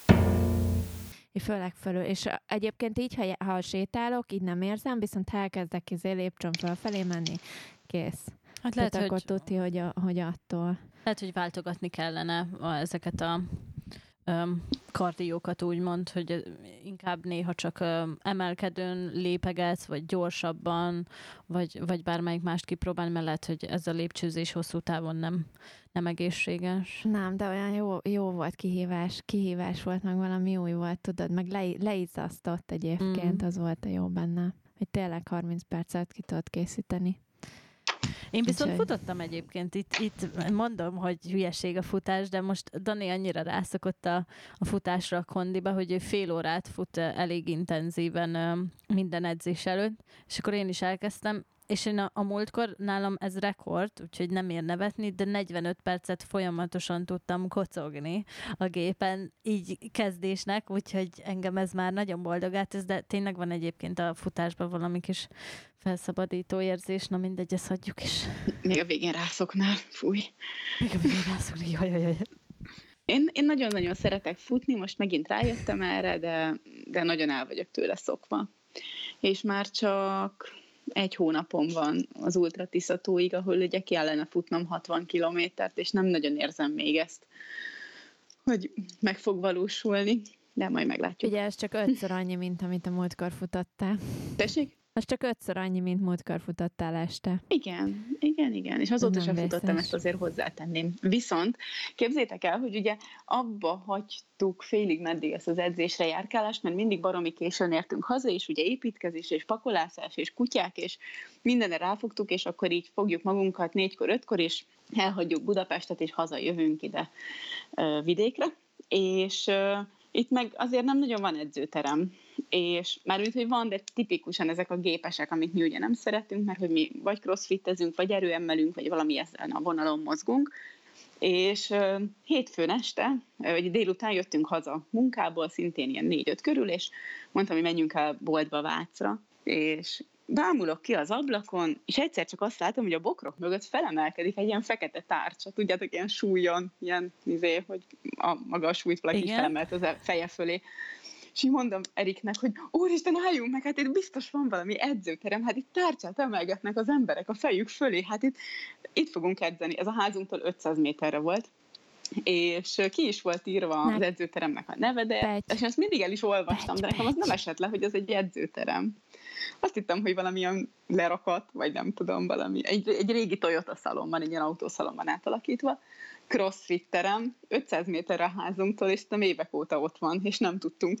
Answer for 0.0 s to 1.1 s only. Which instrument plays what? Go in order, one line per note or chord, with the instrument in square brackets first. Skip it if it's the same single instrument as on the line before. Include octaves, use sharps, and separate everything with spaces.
[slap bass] A#1 F2 G3 A#3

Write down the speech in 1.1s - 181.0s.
És főleg fölül. És egyébként így, ha, ha sétálok, így nem érzem, viszont ha elkezdek izé lépcsőn fölfelé menni, kész. Hát Lehet, lehet, akkor hogy, tudti, hogy, a, hogy attól. lehet, hogy váltogatni kellene a, ezeket a um, kardiókat úgymond, hogy inkább néha csak um, emelkedőn lépegetsz, vagy gyorsabban, vagy, vagy bármelyik mást kipróbálni, mert lehet, hogy ez a lépcsőzés hosszú távon nem, nem egészséges. Nem, de olyan jó, jó volt kihívás, kihívás volt, meg valami új volt, tudod, meg le, leizasztott egyébként, Mm. az volt a jó benne, hogy tényleg 30 percet ki tudod készíteni. Én viszont Úgyhogy- futottam egyébként, itt, itt mondom, hogy hülyeség a futás, de most Dani annyira rászokott a, a futásra a kondiba, hogy ő fél órát fut elég intenzíven minden edzés előtt, és akkor én is elkezdtem, és én a, a múltkor nálam ez rekord, úgyhogy nem ér nevetni, de 45 percet folyamatosan tudtam kocogni a gépen, így kezdésnek, úgyhogy engem ez már nagyon boldogát ez, de tényleg van egyébként a futásban valami kis felszabadító érzés, na mindegy, ezt hagyjuk is. Még a végén rászoknál, fúj. Még a végén rászokni, jaj, jaj, jaj. Én, én nagyon-nagyon szeretek futni, most megint rájöttem erre, de, de nagyon el vagyok tőle szokva. És már csak egy hónapom van az Ultra Tiszatóig, ahol ugye kellene futnom 60 kilométert, és nem nagyon érzem még ezt, hogy meg fog valósulni, de majd meglátjuk. Ugye ez csak ötször annyi, mint amit a múltkor futottál. Tessék? Az csak ötször annyi, mint múltkor futottál este. Igen, igen, igen. És azóta sem futottam, ezt azért hozzátenném. Viszont képzétek el, hogy ugye abba hagytuk félig meddig ezt az edzésre járkálást, mert mindig baromi későn értünk haza, és ugye építkezés, és pakolászás, és kutyák, és mindenre ráfogtuk, és akkor így fogjuk magunkat négykor, ötkor, és elhagyjuk Budapestet, és hazajövünk ide vidékre. És itt meg azért nem nagyon van edzőterem, és már úgy, hogy van, de tipikusan ezek a gépesek, amit mi ugye nem szeretünk, mert hogy mi vagy crossfitezünk, vagy erőemelünk, vagy valami ezen a vonalon mozgunk, és hétfőn este, vagy délután jöttünk haza munkából, szintén ilyen négy-öt körül, és mondtam, hogy menjünk el boltba Vácra, és bámulok ki az ablakon, és egyszer csak azt látom, hogy a bokrok mögött felemelkedik egy ilyen fekete tárcsa, tudjátok, ilyen súlyon, ilyen, izé, hogy a maga a súlyt valaki felemelt az e- feje fölé. És így mondom Eriknek, hogy úristen, álljunk meg, hát itt biztos van valami edzőterem, hát itt tárcsát emelgetnek az emberek a fejük fölé, hát itt, itt fogunk edzeni. Ez a házunktól 500 méterre volt, és ki is volt írva az edzőteremnek a neve, de és ezt mindig el is olvastam, Pegy, de nekem az nem esett le, hogy ez egy edzőterem. Azt hittem, hogy valamilyen lerakat, vagy nem tudom, valami, egy, egy régi Toyota szalon van, egy ilyen autószalon van átalakítva, crossfit terem, 500 méterre a házunktól, és nem évek óta ott van, és nem tudtunk